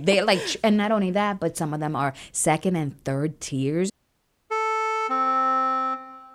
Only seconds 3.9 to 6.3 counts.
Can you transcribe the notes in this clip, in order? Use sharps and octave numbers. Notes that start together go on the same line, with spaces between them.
A4
C4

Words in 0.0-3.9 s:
They like, and not only that, but some of them are second and third tiers